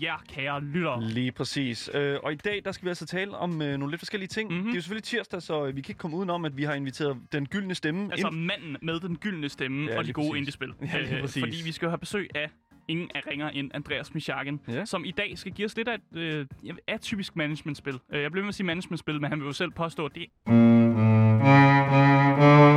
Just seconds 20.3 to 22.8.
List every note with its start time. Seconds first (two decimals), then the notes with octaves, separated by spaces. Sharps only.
20.47 A#2
20.95 A2
21.43 C#3
21.90 C#3
22.39 D3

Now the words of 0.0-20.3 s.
jer, kære lyttere. Lige præcis. Øh, og i dag, der skal vi altså tale om øh, nogle lidt forskellige ting. Mhm. Mm-hmm. Det er jo selvfølgelig tirsdag, så vi kan ikke komme udenom, at vi har inviteret den gyldne stemme Altså ind. manden med den gyldne stemme Ja, og de gode præcis. indiespil. Ja, Øh, præcis. Fordi vi skal have besøg af ingen er ringer end Andreas Mishagen, Ja. som i dag skal give os lidt af et øh, atypisk managementspil. Øh, jeg bliver med at sige managementspil, men han vil jo selv påstå, at det